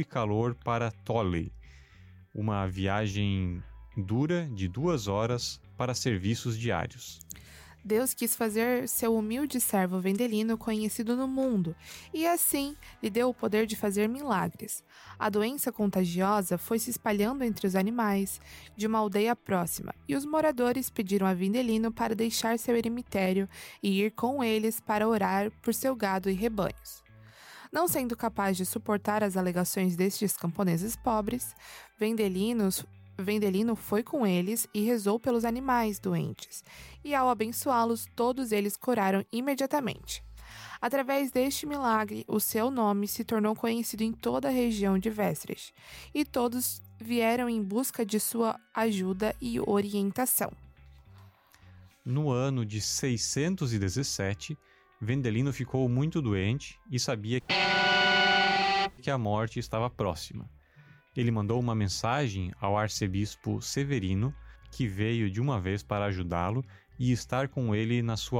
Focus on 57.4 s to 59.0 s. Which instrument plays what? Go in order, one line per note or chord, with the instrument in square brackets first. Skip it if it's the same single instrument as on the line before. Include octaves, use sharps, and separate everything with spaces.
[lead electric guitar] F#3 G3 [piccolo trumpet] F#5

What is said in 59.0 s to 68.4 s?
que a morte estava próxima. Ele mandou uma mensagem ao arcebispo Severino que veio de uma vez para ajudá-lo e estar com ele na sua